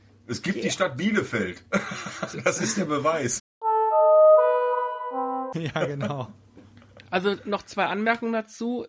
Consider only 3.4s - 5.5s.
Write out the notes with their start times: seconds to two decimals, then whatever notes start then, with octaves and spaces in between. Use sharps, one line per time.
3.63 A4
3.91 D#5
4.38 B4
4.75 B5
5.13 C4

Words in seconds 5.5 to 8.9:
Ja, genau. Also noch zwei Anmerkungen dazu.